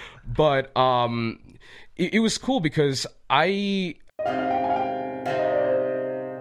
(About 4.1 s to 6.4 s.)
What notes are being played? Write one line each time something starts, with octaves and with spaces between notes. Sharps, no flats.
D#5
C3 G3 C4 D#4 F5
F5
G5
G#5
F5
G5
C3 G3 C4 D#4 F5
D#5
D5
C5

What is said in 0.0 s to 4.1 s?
but um, it, it was cool because I